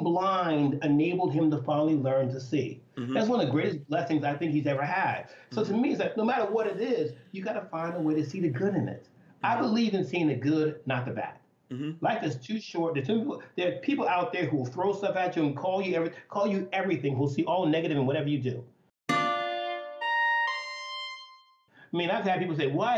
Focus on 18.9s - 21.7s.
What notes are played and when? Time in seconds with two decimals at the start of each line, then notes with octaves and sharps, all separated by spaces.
19.09 D4 F4
20.01 A#5
20.47 C6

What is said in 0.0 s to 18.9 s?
blind enabled him to finally learn to see. Mm-hmm. That's one of the greatest blessings I think he's ever had. So to me, it's like no matter what it is, you got to find a way to see the good in it. I believe in seeing the good, not the bad. Mm-hmm. Life is too short. There's too people, there are people out there who will throw stuff at you and call you every, call you everything. Who'll see all negative in whatever you do.